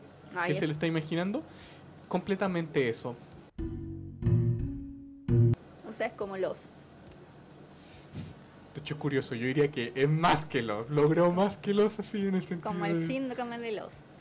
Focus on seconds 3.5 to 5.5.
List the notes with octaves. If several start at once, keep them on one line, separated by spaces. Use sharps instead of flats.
F#1 E4
A#2 E3
C#4
A#2 D#3